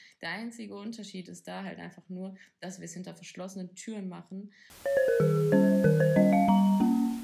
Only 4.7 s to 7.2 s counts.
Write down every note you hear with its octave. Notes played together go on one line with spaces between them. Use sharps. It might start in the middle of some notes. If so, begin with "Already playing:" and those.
C#5
C5
A#4
D#3 G#4
G3 C#4 C5
D#3 A#4
C5
G3 C#4 D#5
F5
G3 A#5
A#3 C#4